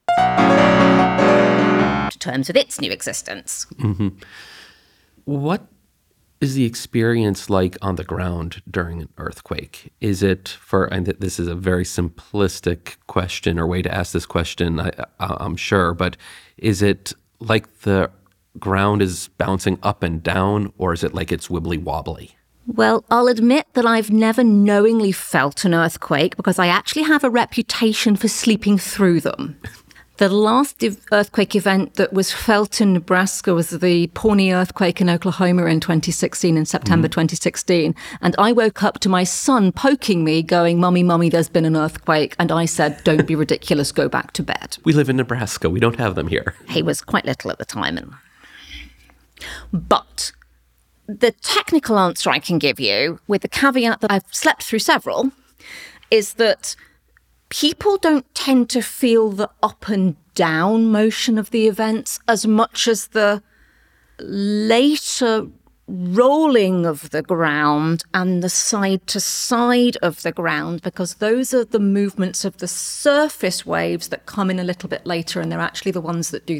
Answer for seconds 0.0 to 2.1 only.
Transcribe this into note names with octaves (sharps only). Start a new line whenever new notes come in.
F5
B1 F#5
A2 F#3 C#4 F5
C#5
B1 D5
A2 F#3 C#4
B1 F#5
B2 G#3 D4 C#5
D5
B1
B2 G#3 D4
C#2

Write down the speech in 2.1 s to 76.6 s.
to terms with its new existence. Mm-hmm. What is the experience like on the ground during an earthquake? Is it for, and this is a very simplistic question or way to ask this question, I, I'm sure, but is it like the ground is bouncing up and down, or is it like it's wibbly wobbly? Well, I'll admit that I've never knowingly felt an earthquake because I actually have a reputation for sleeping through them. The last earthquake event that was felt in Nebraska was the Pawnee earthquake in Oklahoma in 2016, in September mm. 2016. And I woke up to my son poking me, going, Mummy, Mummy, there's been an earthquake. And I said, Don't be ridiculous, go back to bed. We live in Nebraska. We don't have them here. He was quite little at the time. And... But the technical answer I can give you, with the caveat that I've slept through several, is that people don't tend to feel the up and down motion of the events as much as the later rolling of the ground and the side to side of the ground because those are the movements of the surface waves that come in a little bit later and they're actually the ones that do